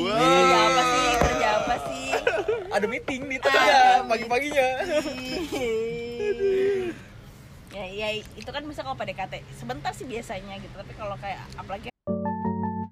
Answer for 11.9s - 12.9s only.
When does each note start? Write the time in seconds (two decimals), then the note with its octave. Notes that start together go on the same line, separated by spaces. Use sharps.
12.07 G2 F#3 A3 D5
12.25 A5
12.45 G2 F#3 A3 A#5
12.63 A5